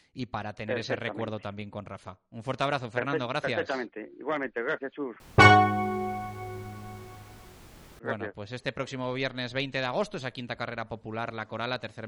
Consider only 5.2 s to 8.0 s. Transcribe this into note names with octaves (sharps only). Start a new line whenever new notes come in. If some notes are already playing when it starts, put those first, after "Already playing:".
G#2 F#4 F#5 C#6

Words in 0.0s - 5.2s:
y para tener ese recuerdo también con Rafa. Un fuerte abrazo, Fernando. Perfect- Gracias. Perfectamente. Igualmente, gracias, Chus.